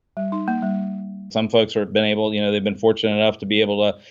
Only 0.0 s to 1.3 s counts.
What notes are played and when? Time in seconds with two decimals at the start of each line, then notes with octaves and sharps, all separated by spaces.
0.17 G3
0.32 D#4
0.48 A#3
0.62 G3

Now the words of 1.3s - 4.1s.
Some folks have been able, you know, they've been fortunate enough to be able to,